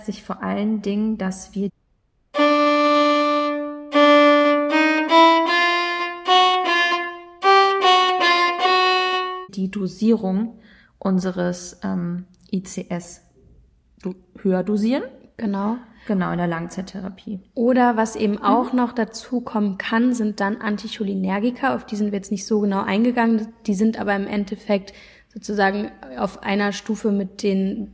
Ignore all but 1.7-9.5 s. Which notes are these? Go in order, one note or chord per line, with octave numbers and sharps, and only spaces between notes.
D4
D4
D#4
E4
F4
F#4
F4
G4
F#4
F4
F#4